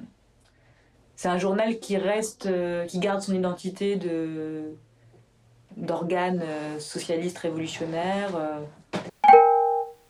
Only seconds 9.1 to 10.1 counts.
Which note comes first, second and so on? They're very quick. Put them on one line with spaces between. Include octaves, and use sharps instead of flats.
G#5 G5 A#4